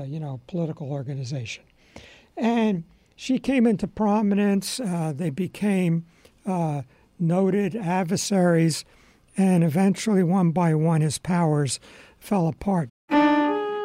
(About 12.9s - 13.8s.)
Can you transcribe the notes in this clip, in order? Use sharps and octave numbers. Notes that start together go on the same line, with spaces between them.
D4 D#4
G#4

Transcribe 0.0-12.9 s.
you know, political organization. And she came into prominence. Uh, they became uh, noted adversaries, and eventually, one by one, his powers fell apart.